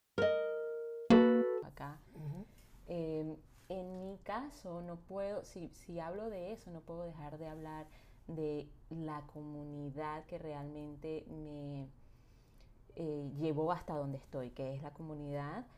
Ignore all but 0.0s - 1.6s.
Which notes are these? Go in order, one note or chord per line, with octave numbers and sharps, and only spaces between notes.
A#4 D#5
A#3 F#4 A4 B4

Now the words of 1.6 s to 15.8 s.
acá. Em, en mi caso, no puedo, si, si hablo de eso, no puedo dejar de hablar de la comunidad que realmente me, eh, llevó hasta donde estoy, que es la comunidad